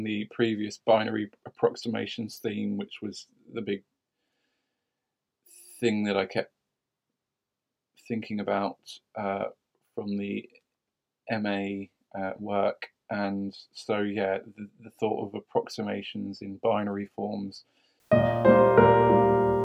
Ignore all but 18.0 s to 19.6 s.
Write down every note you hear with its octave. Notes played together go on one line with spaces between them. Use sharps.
A#2 D#5
G3 A#3 C5
A#2 A#4
G3 A#3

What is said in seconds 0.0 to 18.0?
the previous binary approximations theme, which was the big thing that I kept thinking about uh, from the MA uh, work. And so, yeah, the, the thought of approximations in binary forms